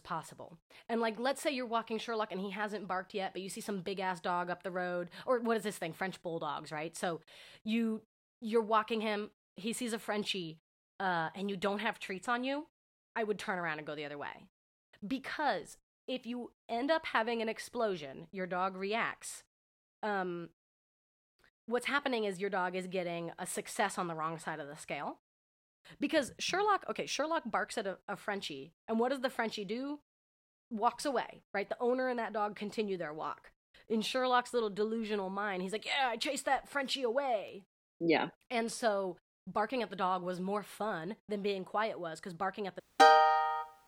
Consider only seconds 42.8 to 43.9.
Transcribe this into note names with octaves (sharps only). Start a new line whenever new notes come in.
A#4 D#5 G5